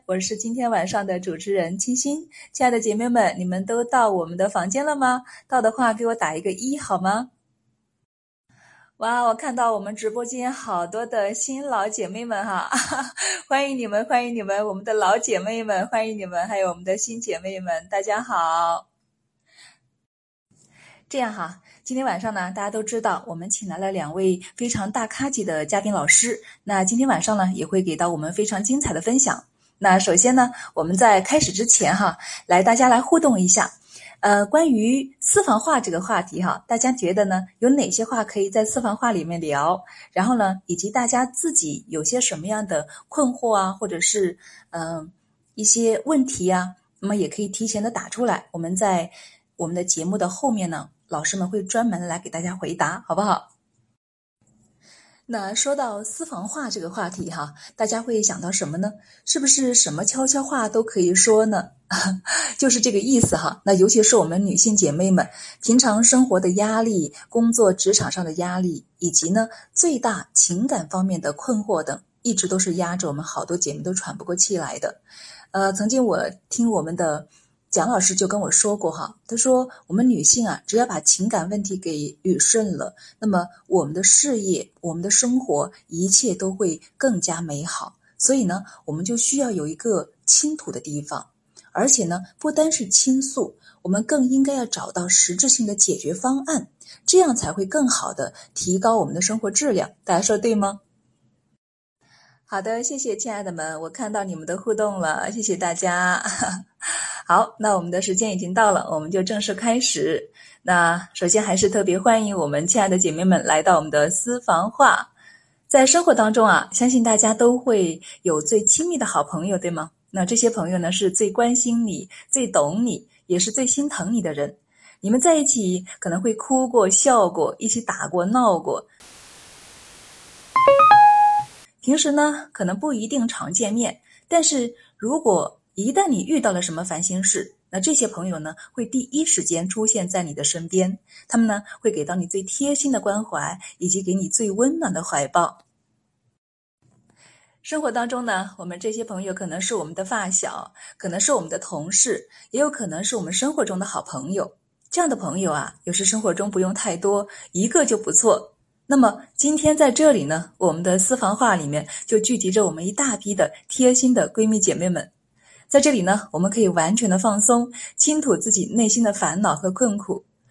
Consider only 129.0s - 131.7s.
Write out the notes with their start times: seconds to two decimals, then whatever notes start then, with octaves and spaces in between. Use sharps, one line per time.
130.56 C6
130.68 C#5
130.79 D#6
130.91 G#5